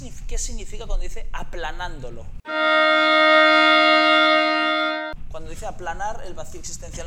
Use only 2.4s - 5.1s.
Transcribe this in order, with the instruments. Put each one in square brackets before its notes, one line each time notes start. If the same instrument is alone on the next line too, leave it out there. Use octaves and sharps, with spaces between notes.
[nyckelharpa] D#4 F5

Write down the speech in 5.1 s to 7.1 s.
cuando dice aplanar el vacío existencial.